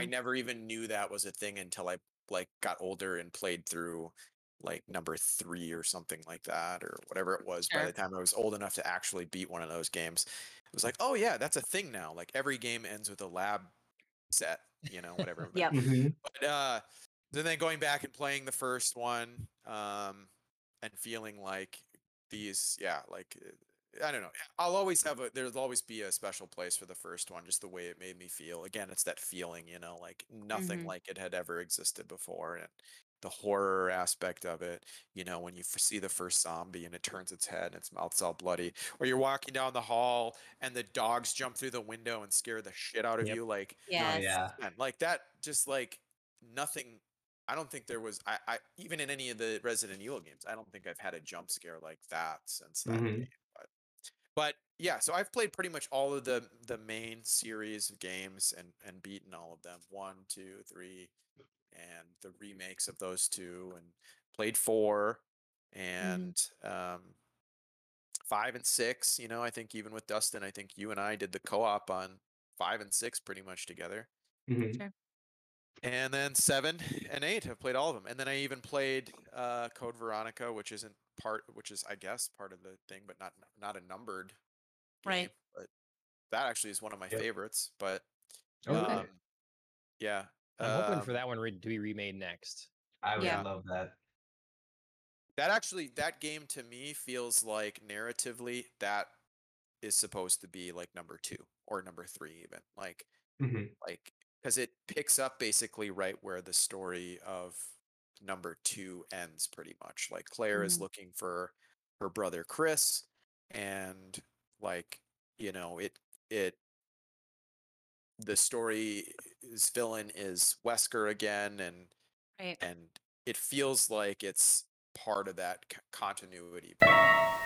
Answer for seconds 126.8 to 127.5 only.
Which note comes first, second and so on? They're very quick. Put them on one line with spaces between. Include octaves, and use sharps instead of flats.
E5 C#6 A#5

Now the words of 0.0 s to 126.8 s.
never even knew that was a thing until I like got older and played through like number three or something like that or whatever it was by the time I was old enough to actually beat one of those games. It was like, oh yeah, that's a thing now. Like every game ends with a lab set, you know, whatever. yeah. Yep. Mhm. But uh then then going back and playing the first one, um and feeling like these, yeah, like uh, I don't know. I'll always have a there'll always be a special place for the first one, just the way it made me feel. Again, it's that feeling, you know, like nothing Mhm. like it had ever existed before. And the horror aspect of it, you know, when you f- see the first zombie and it turns its head and its mouth's all bloody, or you're walking down the hall and the dogs jump through the window and scare the shit out of Yep. you, like Yes. oh yeah man, like that just like nothing i don't think there was I, I even in any of the resident evil games i don't think i've had a jump scare like that since that Mhm. game but but yeah so i've played pretty much all of the the main series of games and and beaten all of them one two three and the remakes of those two and played four and um five and six you know i think even with dustin i think you and i did the co-op on five and six pretty much together Mhm. and then seven and eight, I've played all of them. And then I even played uh, Code Veronica, which isn't part, which is I guess part of the thing, but not not a numbered game. Right. But that actually is one of my Yep. favorites. But Okay. um, yeah, I'm hoping for um, that one re- to be remade next. i would Yeah. love that That actually, that game to me feels like narratively that is supposed to be like number two or number three, even like Mhm. like because it picks up basically right where the story of number two ends pretty much like claire is Mhm. looking for her brother chris and like you know it it the story's villain is wesker again and Right. and it feels like it's part of that c- continuity.